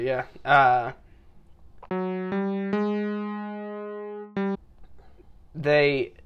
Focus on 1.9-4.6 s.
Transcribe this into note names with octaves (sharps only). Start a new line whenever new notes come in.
F#3
G3
G#3
G3